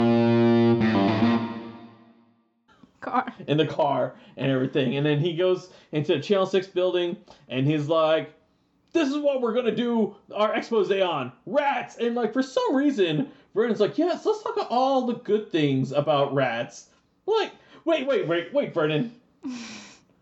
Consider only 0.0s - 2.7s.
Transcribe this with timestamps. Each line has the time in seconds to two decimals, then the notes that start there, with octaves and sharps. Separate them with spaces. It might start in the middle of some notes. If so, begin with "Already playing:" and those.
Already playing: A#2
0.81 A2
0.95 G2
1.08 A2
1.22 A#2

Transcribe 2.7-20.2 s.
Car. in the car and everything. And then he goes into the Channel Six building, and he's like, "This is what we're gonna do our expose on rats." And like for some reason, Vernon's like, "Yes, let's talk about all the good things about rats." Like, wait, wait, wait, wait, Vernon.